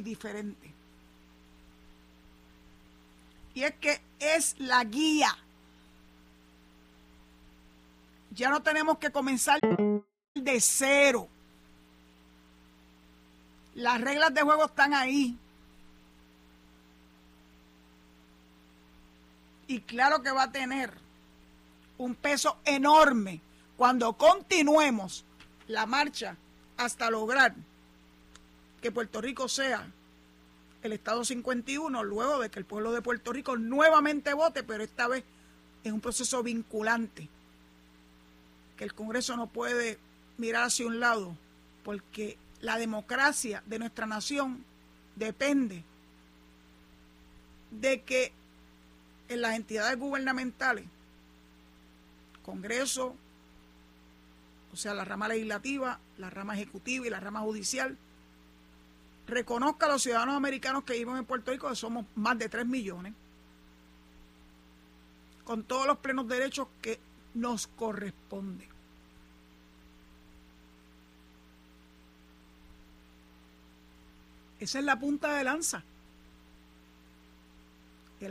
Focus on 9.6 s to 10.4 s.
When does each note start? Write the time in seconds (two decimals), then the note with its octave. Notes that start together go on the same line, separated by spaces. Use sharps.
9.63 A3
9.71 F3
9.79 G#3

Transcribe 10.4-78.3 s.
de cero. Las reglas de juego están ahí. Y claro que va a tener un peso enorme cuando continuemos la marcha hasta lograr que Puerto Rico sea el Estado 51, luego de que el pueblo de Puerto Rico nuevamente vote, pero esta vez en un proceso vinculante, que el Congreso no puede mirar hacia un lado, porque la democracia de nuestra nación depende de que en las entidades gubernamentales, Congreso, o sea, la rama legislativa, la rama ejecutiva y la rama judicial, reconozca a los ciudadanos americanos que viven en Puerto Rico, que somos más de 3 millones, con todos los plenos derechos que nos corresponden. Esa es la punta de lanza. El